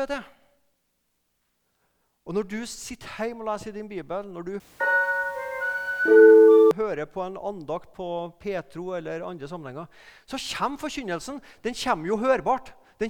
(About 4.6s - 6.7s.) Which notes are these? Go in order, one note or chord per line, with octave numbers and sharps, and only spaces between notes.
C#5 A#5 F#6 A#6
C5
F#6
E4 A4
D6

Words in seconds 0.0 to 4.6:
ved det. Og Når du sitter hjemme og leser i din bibel, når du